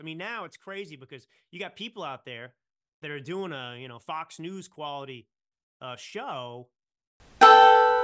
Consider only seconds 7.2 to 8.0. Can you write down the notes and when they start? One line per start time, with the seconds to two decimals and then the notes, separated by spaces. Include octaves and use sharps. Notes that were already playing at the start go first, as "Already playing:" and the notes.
7.41 A4 B4 G5